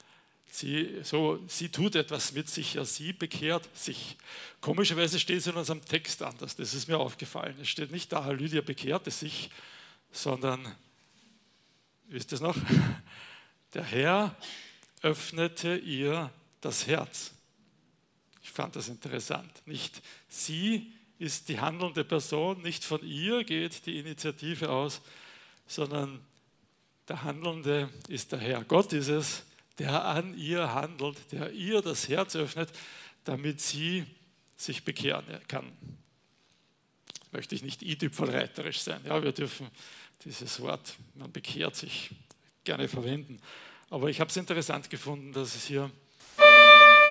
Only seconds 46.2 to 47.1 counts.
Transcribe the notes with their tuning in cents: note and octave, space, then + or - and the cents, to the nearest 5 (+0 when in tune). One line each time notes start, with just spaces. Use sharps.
D5 +20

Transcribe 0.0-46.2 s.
Sie, so, sie tut etwas mit sich, ja, sie bekehrt sich. Komischerweise steht es in unserem Text anders, das ist mir aufgefallen. Es steht nicht da, Lydia bekehrte sich, sondern, wisst ihr es noch? Der Herr öffnete ihr das Herz. Ich fand das interessant. Nicht sie ist die handelnde Person, nicht von ihr geht die Initiative aus, sondern der Handelnde ist der Herr. Gott ist es, der an ihr handelt, der ihr das Herz öffnet, damit sie sich bekehren kann. Möchte ich nicht i-typfelreiterisch sein. Ja, wir dürfen dieses Wort, man bekehrt sich, gerne verwenden. Aber ich habe es interessant gefunden, dass es hier